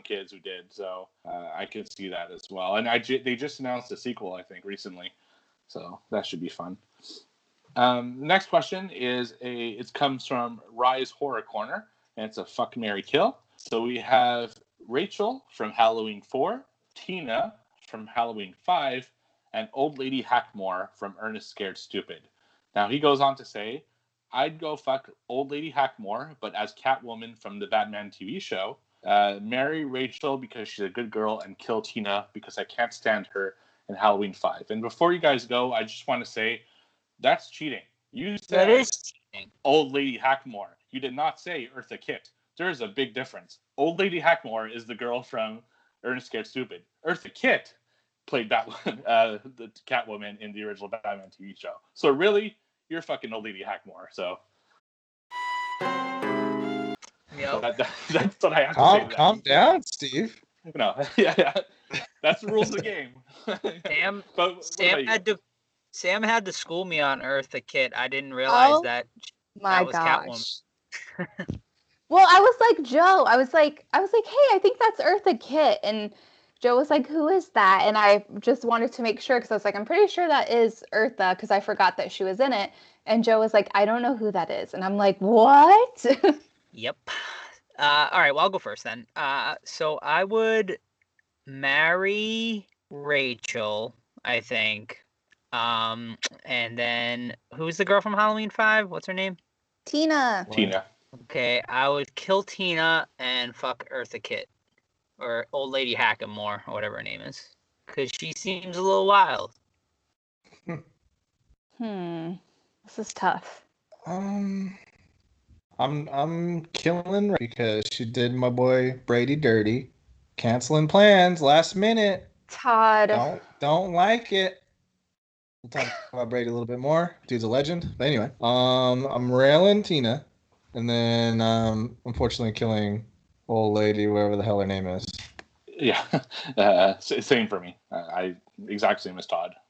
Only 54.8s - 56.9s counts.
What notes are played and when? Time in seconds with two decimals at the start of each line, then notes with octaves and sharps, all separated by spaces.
55.33 B5
55.81 F#3 C4 C5
56.22 G#2 C3 B5
56.61 F5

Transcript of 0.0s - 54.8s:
kids who did, so uh, I could see that as well. And I ju- they just announced a sequel, I think, recently, so that should be fun. Um, next question is a it comes from Rise Horror Corner, and it's a fuck Mary kill. So we have Rachel from Halloween Four, Tina from Halloween Five, and Old Lady Hackmore from Ernest Scared Stupid. Now he goes on to say, I'd go fuck Old Lady Hackmore, but as Catwoman from the Batman TV show. Uh, marry Rachel because she's a good girl, and kill Tina because I can't stand her in Halloween Five. And before you guys go, I just want to say that's cheating. You said That is cheating. Old Lady Hackmore. You did not say Eartha Kitt. There's a big difference. Old Lady Hackmore is the girl from Ernest Scared Stupid. Eartha Kitt played Batwoman, uh, the Catwoman in the original Batman TV show. So really, you're fucking Old Lady Hackmore. So